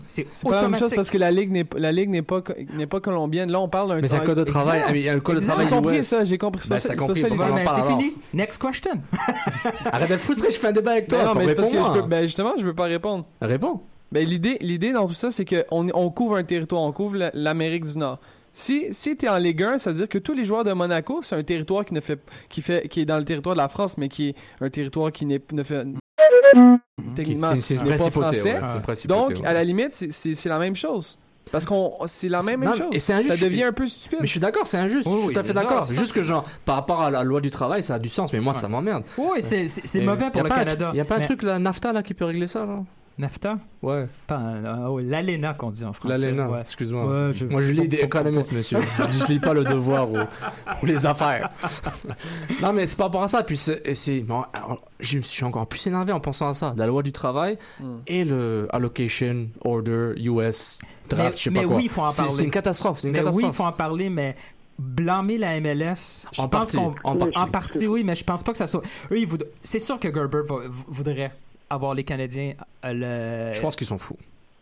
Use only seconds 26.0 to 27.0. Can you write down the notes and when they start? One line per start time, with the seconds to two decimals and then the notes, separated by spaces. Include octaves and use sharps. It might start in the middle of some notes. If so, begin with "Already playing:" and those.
26.19 D#5
26.31 B4
26.43 C#5
26.54 B3